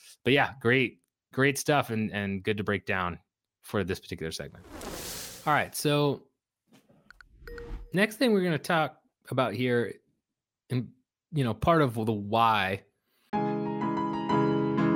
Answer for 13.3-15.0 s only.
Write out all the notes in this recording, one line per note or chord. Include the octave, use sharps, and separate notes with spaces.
C#3 E3 G#3 G#5
A#5
C#3 E3 G#3 B5
B5
A#5
C#3 E3 G#3 B5
C#3 E3 G#3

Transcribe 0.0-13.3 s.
But yeah, great, great stuff and, and good to break down for this particular segment. All right. So, next thing we're going to talk about here, and you know, part of the why